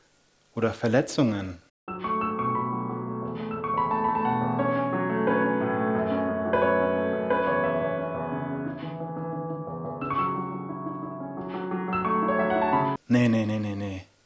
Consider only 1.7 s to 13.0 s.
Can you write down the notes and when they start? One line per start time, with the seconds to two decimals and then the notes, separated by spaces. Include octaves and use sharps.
1.88 F#3 E6
2.04 A3 C#6
2.21 A3 E6
2.38 B2 C#6
2.55 B2 B5
2.72 F#3
2.89 F#3
3.06 A3
3.23 E2
3.40 A3
3.51 E6
3.57 A3
3.64 C#6
3.74 E2 B5
3.91 A3 A5
4.04 A3 B5
4.15 A5
4.25 B2 F#5
4.42 E2
4.59 C#4 C#5
4.76 C#4
4.93 F#3
5.10 A3
5.27 C#4 B4
5.44 C#4
5.61 A2
5.78 A3
5.95 F#2
6.11 C#4
6.29 F#2
6.45 F#3
6.53 B4
6.62 F#2 C#5
6.79 C#4
6.96 A3
7.13 F#2
7.30 C#4 B4
7.47 E2 C#5
7.64 E2 E5
7.81 E2 C#5
7.98 C#4
8.15 E2
8.32 C#3
8.49 C#4
8.66 E4
8.83 E3
9.00 E3
9.17 E3
9.33 E3
9.50 E3
9.67 E2
9.85 E2
10.01 C#3 E6
10.10 C#6
10.18 F#3 E6
10.36 F#3
10.52 F#3
10.69 E4
10.86 E4
11.03 E4
11.20 C#4
11.37 F#3
11.54 F#3
11.71 F#3
11.88 F#3 E6
12.05 A3 C#6
12.22 E4
12.28 C#5
12.39 F#3 E5
12.50 F#5
12.55 E4
12.61 A5
12.72 C#3 B5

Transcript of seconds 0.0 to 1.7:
Oder Verletzungen.